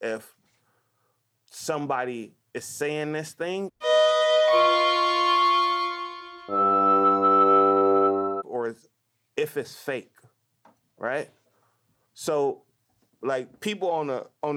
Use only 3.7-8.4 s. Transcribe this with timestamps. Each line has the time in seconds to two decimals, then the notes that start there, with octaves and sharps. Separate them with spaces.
3.83 B4 D#5
4.50 F4 C#6
6.50 G2 E6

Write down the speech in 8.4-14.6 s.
or if it's fake, right? So, like people on the on